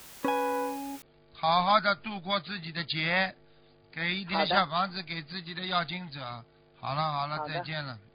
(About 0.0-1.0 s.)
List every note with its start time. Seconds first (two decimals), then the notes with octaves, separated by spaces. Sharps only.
0.25 C#4 B4 G#5